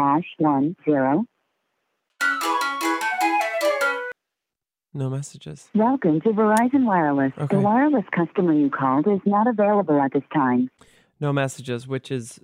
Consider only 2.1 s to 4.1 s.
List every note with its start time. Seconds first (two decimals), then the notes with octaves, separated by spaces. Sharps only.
2.21 C#4 F#6
2.31 E6
2.41 E4 G#4 B4 D6
2.51 C#6
2.61 C#4
2.81 E4 G#4 B4
3.00 A3 A5
3.11 F#5
3.21 E4 G#4 G#5
3.31 G#5
3.40 A3 E5
3.51 E5
3.61 E4 G#4 D5
3.71 C#5
3.81 C#4 B4